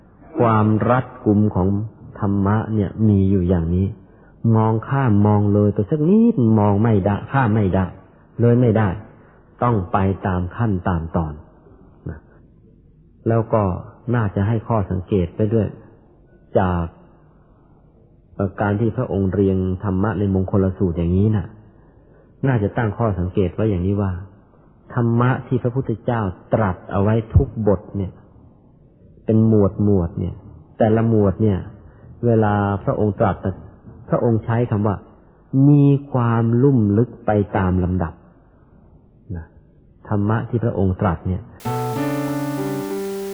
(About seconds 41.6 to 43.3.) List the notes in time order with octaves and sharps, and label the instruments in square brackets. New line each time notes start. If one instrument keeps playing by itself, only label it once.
[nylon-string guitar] B2 [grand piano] A4
[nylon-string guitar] C#3 [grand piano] D4
[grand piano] D4
G3
G3